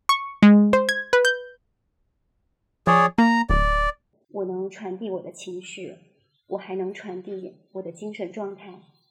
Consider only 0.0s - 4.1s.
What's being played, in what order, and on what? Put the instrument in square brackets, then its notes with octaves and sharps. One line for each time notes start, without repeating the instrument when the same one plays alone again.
[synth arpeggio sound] C#6
G#3
C5
G#6
B4
G6
[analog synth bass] F3 [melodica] G#4 C#5 D5
[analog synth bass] A#3 [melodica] A#5
[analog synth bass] D1 [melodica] D5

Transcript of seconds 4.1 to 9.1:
我能传递我的情绪，我还能传递我的精神状态。